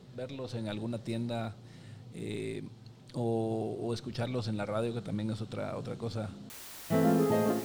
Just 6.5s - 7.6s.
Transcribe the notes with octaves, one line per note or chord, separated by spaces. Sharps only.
E3 A3 C4 E5
G#3 F4 F5
G#4
A2 A3 C5 D#5 A5
A3 C#4 F4